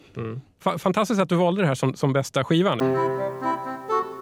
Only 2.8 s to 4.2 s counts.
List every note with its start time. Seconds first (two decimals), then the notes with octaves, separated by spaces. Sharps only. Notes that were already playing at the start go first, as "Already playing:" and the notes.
Already playing: C3
2.93 C4 E4
3.17 G3
3.41 C4 E4
3.65 C4
3.89 F#4 A4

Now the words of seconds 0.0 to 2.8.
Mm. Fa- Fantastiskt att du valde det här som, som bästa skivan.